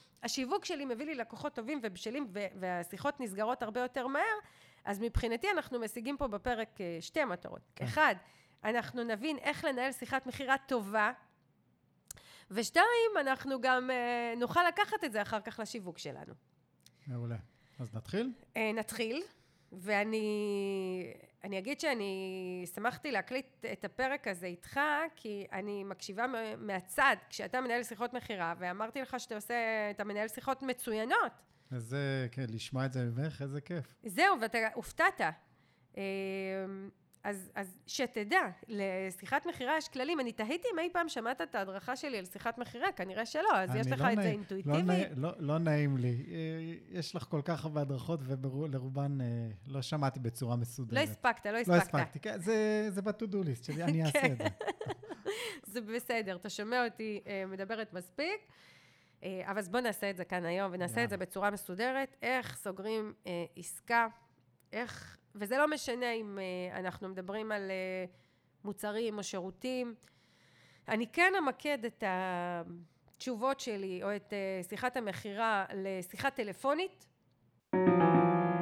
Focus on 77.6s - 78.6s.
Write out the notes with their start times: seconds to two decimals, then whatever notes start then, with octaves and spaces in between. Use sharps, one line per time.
77.73 F#3
77.87 F3
78.00 E3
78.14 F3